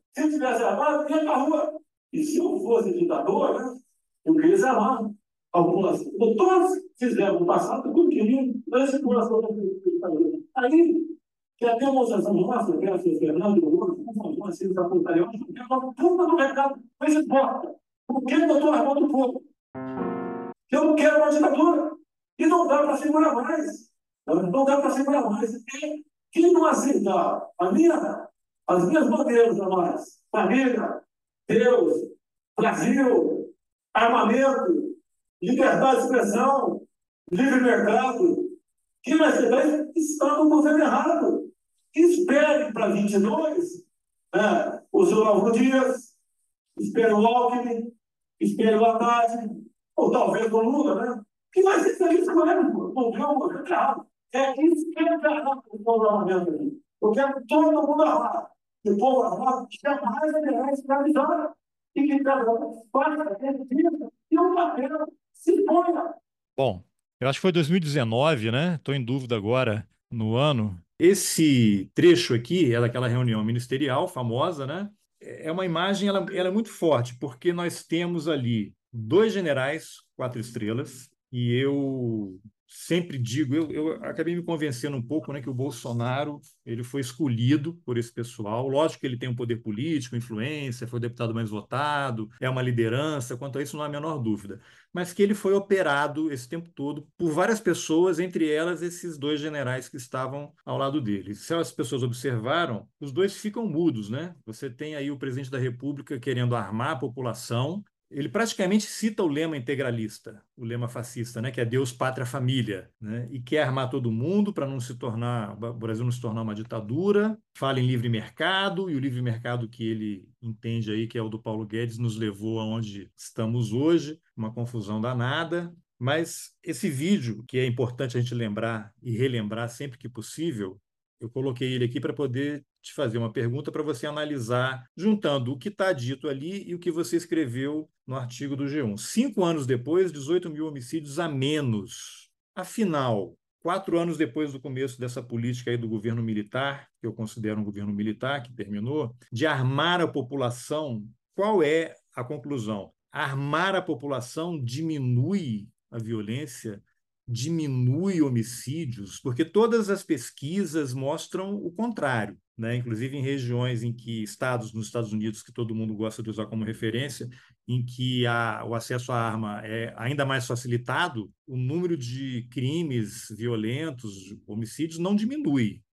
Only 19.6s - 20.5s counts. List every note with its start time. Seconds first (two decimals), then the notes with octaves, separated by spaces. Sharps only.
19.75 C3
19.97 F#3 A#3 F4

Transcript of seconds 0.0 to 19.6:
Se eu tivesse armado, ia pra rua. E se eu fosse ditador, né, eu queria desarmar a população. Todos fizeram no passado tudo que queriam, a população da ditadura. Aí, que a demonstração nossa, que era o Fernando, o Fonton, assim, da pontaria, eu falo, puta do mercado, mas importa. Por que eu estou armando o povo?